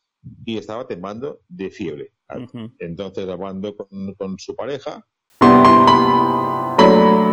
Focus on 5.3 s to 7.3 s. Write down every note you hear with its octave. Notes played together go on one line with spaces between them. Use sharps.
C3 G3 B3 D4 C6
C6
B5
F#3 A3 D4 B5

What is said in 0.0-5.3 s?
y estaba temblando de fiebre. Entonces, hablando con, su pareja,